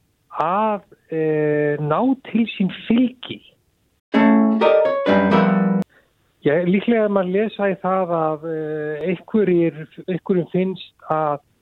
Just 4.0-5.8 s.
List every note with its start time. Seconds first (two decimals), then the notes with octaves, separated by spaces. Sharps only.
4.14 A3 C#4 E4 G#4
4.61 G4 A4 A#4 D5 D#5
4.85 C#5
5.06 F#2 G3 D4 B4
5.31 F3 G3 B3 E4 A#4 E5